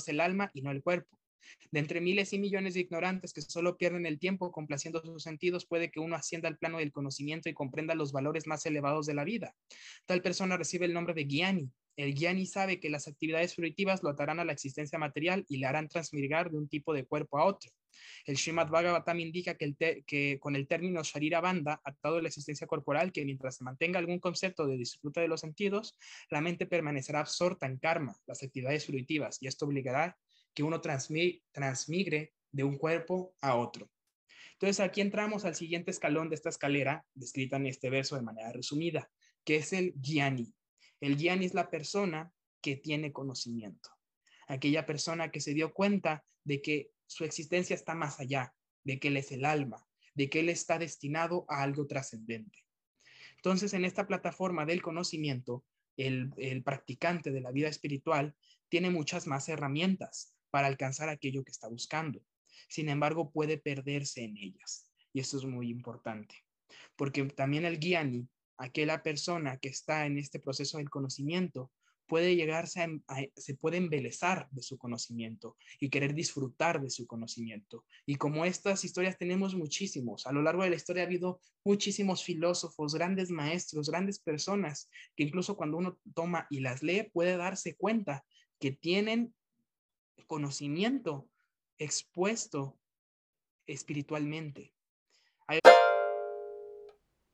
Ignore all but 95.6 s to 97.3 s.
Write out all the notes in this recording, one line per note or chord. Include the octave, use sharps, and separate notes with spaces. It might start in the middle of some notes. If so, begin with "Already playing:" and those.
G#4 A#4 C5 D5 F5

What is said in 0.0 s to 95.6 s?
es el alma y no el cuerpo. De entre miles y millones de ignorantes que solo pierden el tiempo complaciendo sus sentidos, puede que uno ascienda al plano del conocimiento y comprenda los valores más elevados de la vida. Tal persona recibe el nombre de Gyani. El Gyani sabe que las actividades fruitivas lo atarán a la existencia material y le harán transmigrar de un tipo de cuerpo a otro. El Srimad Bhagavatam indica que, que, con el término Sharira Banda, atado a la existencia corporal, que mientras se mantenga algún concepto de disfrute de los sentidos, la mente permanecerá absorta en karma, las actividades fruitivas, y esto obligará que uno transmigre de un cuerpo a otro. Entonces aquí entramos al siguiente escalón de esta escalera, descrita en este verso de manera resumida, que es el Gyani. El Gyani es la persona que tiene conocimiento, aquella persona que se dio cuenta de que su existencia está más allá, de que él es el alma, de que él está destinado a algo trascendente. Entonces, en esta plataforma del conocimiento, el, el, practicante de la vida espiritual tiene muchas más herramientas para alcanzar aquello que está buscando. Sin embargo, puede perderse en ellas. Y esto es muy importante, porque también el guiani, aquella persona que está en este proceso del conocimiento, puede llegarse a, em, se puede embelezar de su conocimiento y querer disfrutar de su conocimiento. Y como estas historias tenemos muchísimos, a lo largo de la historia ha habido muchísimos filósofos, grandes maestros, grandes personas que incluso cuando uno toma y las lee puede darse cuenta que tienen conocimiento expuesto espiritualmente. Hay